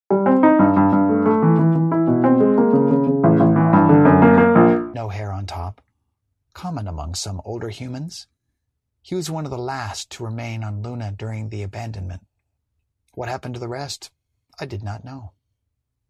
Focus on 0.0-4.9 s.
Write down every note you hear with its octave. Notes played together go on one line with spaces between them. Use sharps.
G3
C4
D#4
G2
G2
G2
A3
A3
E3
E3
E3
E4
B2
C4
G#3
A#3
C#3
C#3
C#3
A1
A1
E3
G2
D3
F#2
A#3
A#3
A#1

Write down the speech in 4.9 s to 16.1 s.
no hair on top. Common among some older humans. He was one of the last to remain on Luna during the abandonment. What happened to the rest, I did not know.